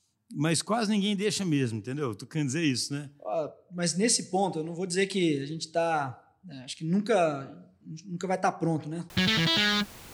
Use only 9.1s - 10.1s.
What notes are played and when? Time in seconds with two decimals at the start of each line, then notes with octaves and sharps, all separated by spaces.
9.18 F#3
9.27 A3
9.37 E3
9.47 E4
9.56 G#3